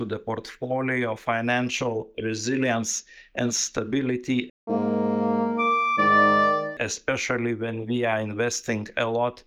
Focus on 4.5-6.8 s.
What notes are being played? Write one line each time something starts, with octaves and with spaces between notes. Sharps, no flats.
G#2 A#3
D6
G#2 D#3 D5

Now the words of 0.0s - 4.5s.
the portfolio of financial resilience and stability,